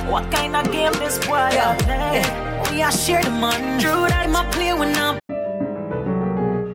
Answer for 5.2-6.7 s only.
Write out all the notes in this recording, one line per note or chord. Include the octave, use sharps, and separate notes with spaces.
G#2 D5 E5
G3
G#2
E3
C2 A4 B4
F#3 G4 A4
A#3 G4
B2 G#4
G#4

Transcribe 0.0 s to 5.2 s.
What kind of game is this boy yeah. play? We are share the man. True that a play when I